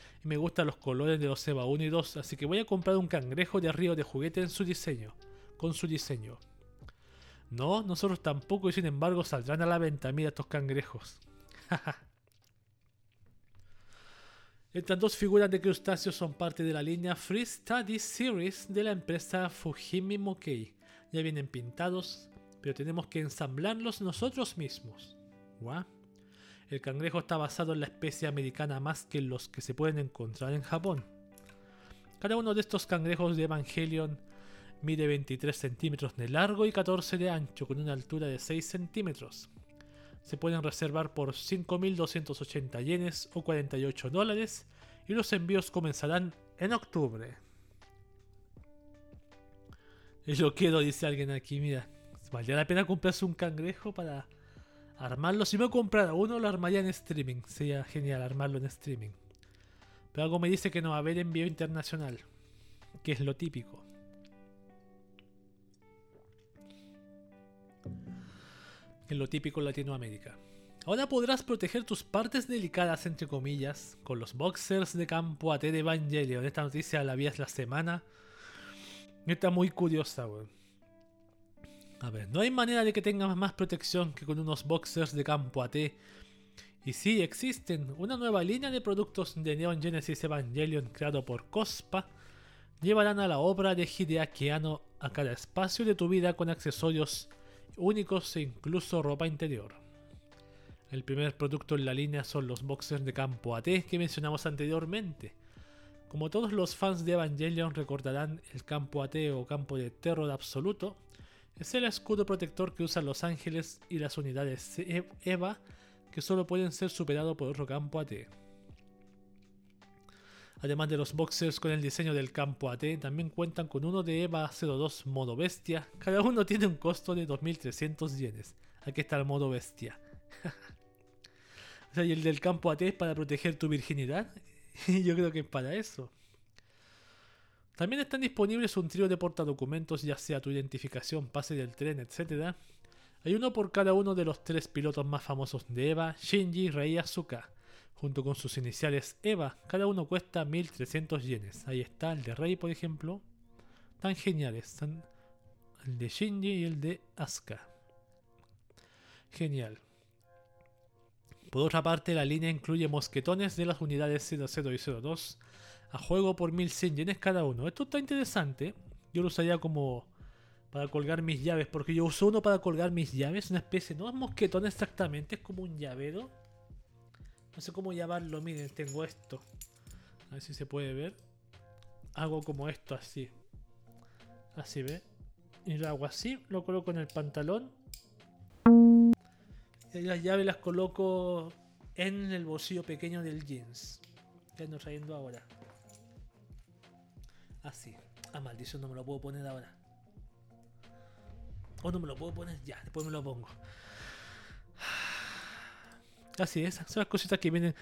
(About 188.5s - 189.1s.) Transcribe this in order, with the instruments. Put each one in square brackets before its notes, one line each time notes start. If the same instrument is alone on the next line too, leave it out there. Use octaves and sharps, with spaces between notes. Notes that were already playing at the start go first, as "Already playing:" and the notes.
[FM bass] A#3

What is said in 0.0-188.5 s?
y me gustan los colores de los Eva 1 y 2, así que voy a comprar un cangrejo de río de juguete en su diseño, con su diseño? No, nosotros tampoco y sin embargo saldrán a la venta. Mira estos cangrejos. Estas dos figuras de crustáceos son parte de la línea Free Study Series de la empresa Fujimi Mokei. Ya vienen pintados, pero tenemos que ensamblarlos nosotros mismos. El cangrejo está basado en la especie americana más que los que se pueden encontrar en Japón. Cada uno de estos cangrejos de Evangelion Mide 23 centímetros de largo y 14 de ancho, con una altura de 6 centímetros. Se pueden reservar por 5.280 yenes o 48 dólares y los envíos comenzarán en octubre. Yo quiero, dice alguien aquí, mira, valdría la pena comprarse un cangrejo para armarlo. Si me comprara uno, lo armaría en streaming. Sería genial armarlo en streaming. Pero algo me dice que no va a haber envío internacional, que es lo típico. en lo típico en Latinoamérica. Ahora podrás proteger tus partes delicadas, entre comillas, con los boxers de campo AT de Evangelion. Esta noticia la vi la semana. Está muy curiosa, weón. A ver, no hay manera de que tengas más protección que con unos boxers de campo AT. Y sí, existen una nueva línea de productos de Neon Genesis Evangelion creado por Cospa. Llevarán a la obra de Hideaki Anno a cada espacio de tu vida con accesorios únicos e incluso ropa interior. El primer producto en la línea son los boxers de campo AT que mencionamos anteriormente. Como todos los fans de Evangelion recordarán, el campo AT o campo de terror absoluto es el escudo protector que usan los ángeles y las unidades EVA que solo pueden ser superados por otro campo AT. Además de los boxers con el diseño del campo AT, también cuentan con uno de EVA 02 modo bestia. Cada uno tiene un costo de 2300 yenes. Aquí está el modo bestia. o sea, y el del campo AT es para proteger tu virginidad. Y yo creo que es para eso. También están disponibles un trío de portadocumentos, ya sea tu identificación, pase del tren, etc. Hay uno por cada uno de los tres pilotos más famosos de EVA, Shinji, Rei y Asuka junto con sus iniciales EVA. Cada uno cuesta 1300 yenes. Ahí está el de Rey, por ejemplo. Tan geniales. Están el de Shinji y el de Asuka. Genial. Por otra parte, la línea incluye mosquetones de las unidades 00 y 02 a juego por 1100 yenes cada uno. Esto está interesante. Yo lo usaría como para colgar mis llaves, porque yo uso uno para colgar mis llaves, una especie, no es mosquetón exactamente, es como un llavero. No sé cómo llamarlo, miren, tengo esto. A ver si se puede ver. Hago como esto, así. Así, ¿ve? Y lo hago así, lo coloco en el pantalón.